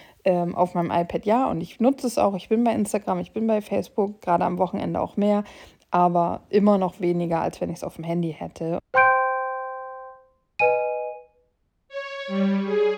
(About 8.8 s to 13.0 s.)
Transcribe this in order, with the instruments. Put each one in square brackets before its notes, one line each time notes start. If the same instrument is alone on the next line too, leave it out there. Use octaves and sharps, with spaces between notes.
[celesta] C5 G5 C6 G6 D7
B4 D#5 G#5 D#7
[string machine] C#5
G3
G#4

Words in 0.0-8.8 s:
Ähm, auf meinem iPad ja und ich nutze es auch. Ich bin bei Instagram, ich bin bei Facebook, gerade am Wochenende auch mehr, aber immer noch weniger, als wenn ich es auf dem Handy hätte.